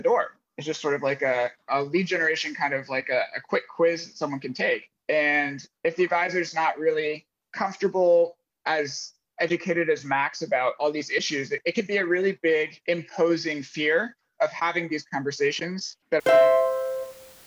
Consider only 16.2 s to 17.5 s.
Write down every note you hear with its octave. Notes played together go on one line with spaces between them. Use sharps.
C5 E5